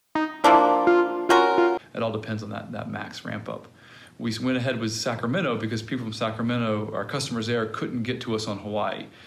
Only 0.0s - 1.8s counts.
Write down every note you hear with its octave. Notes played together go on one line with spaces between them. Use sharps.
D#4
F3 A#3 D4 E4
F4
C#4 F4 F#4 A#4
F4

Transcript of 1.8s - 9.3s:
It all depends on that, that max ramp up. We went ahead with Sacramento because people from Sacramento, our customers there, couldn't get to us on Hawaii.